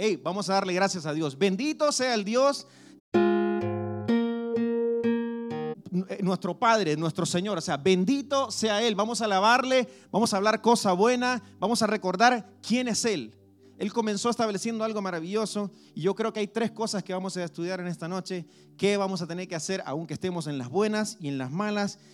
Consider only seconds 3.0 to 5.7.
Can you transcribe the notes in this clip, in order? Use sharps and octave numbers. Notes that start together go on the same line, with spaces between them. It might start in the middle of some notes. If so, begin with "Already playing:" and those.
G#3 F4
G#2
A#3 A#4
A#3
A#3
D#3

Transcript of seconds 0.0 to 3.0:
Hey, vamos a darle gracias a Dios. Bendito sea el Dios,